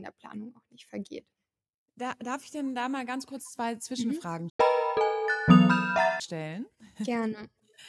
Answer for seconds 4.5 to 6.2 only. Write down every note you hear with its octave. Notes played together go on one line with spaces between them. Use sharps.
A#4 B4 D#5 G5 A#5 B5
A4 G#5
F#6 A6
E3 F#3 B3 D#6 F7
B5 F6 G6 E7
E5 F#5 A#5 A6